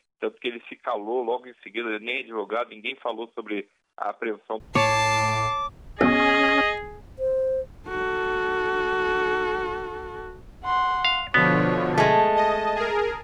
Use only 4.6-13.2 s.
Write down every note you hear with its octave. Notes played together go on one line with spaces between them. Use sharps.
A2 C#5 A5 D6 C7
B1 C#4 G#4 D#5
C5
F#4 A4
F#5 C6
F5
B2 D3 F3 B3 C#5
G#3 A3 A5
D#5
G#4 A#4